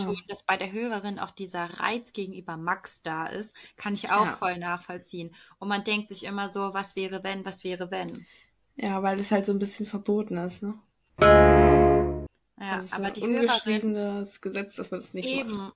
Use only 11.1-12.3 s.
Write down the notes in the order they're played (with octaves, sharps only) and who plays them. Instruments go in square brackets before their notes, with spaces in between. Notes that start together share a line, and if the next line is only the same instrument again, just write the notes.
[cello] D2 [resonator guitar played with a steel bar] G#3 [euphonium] F4 [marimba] D#5 E6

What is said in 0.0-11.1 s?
schon, dass bei der Hörerin auch dieser Reiz gegenüber Max da ist, kann ich auch ja. voll nachvollziehen. Und man denkt sich immer so, was wäre wenn, was wäre wenn. Ja, weil es halt so ein bisschen verboten ist, ne?